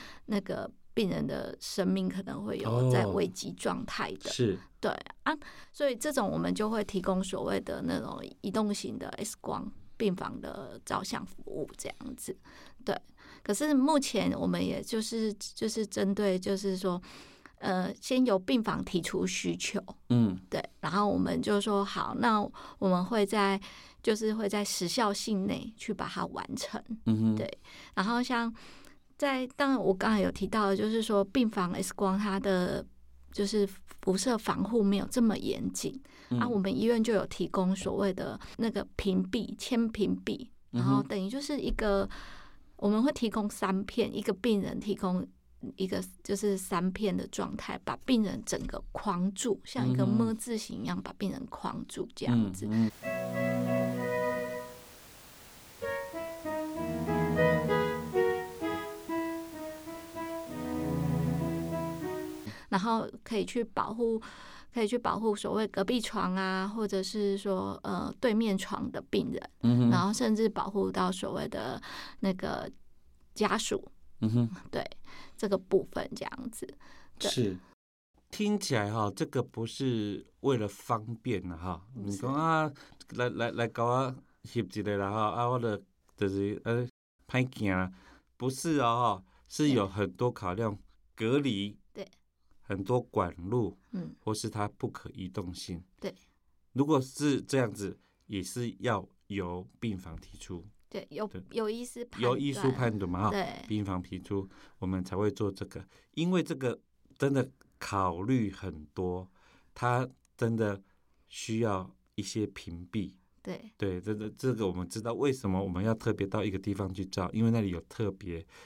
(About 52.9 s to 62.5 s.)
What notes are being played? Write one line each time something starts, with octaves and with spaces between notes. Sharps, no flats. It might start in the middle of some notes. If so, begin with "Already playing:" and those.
B2 F#3 B3 C#5 E5
C#5 E5
C#5 E5
B4 D#5
A#4 C#5
E4
D#4
E2 D#3 A#3 E4
E4 G#4
B4 D#5
G#4 B4
F#4 A#4
E4 G#4
E4
D#4
E4
E4
E2 C#3 E3 B3 D#4
E4
E4
D#4 F#4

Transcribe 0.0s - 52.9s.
那个病人的生命可能会有在危机状态的，是，对啊，所以这种我们就会提供所谓的那种移动型的 X 光。病房的照相服务这样子，对。可是目前我们也就是就是针对，就是说，呃，先由病房提出需求，嗯，对。然后我们就说好，那我们会在就是会在时效性内去把它完成，嗯，对。然后像 在当然我刚才有提到，就是说病房 X 光它的。就是辐射防护没有这么严谨啊，我们医院就有提供所谓的那个屏蔽铅屏蔽，然后等于就是一个我们会提供三片，一个病人提供一个就是三片的状态，把病人整个框住，像一个么字形一样把病人框住这样子，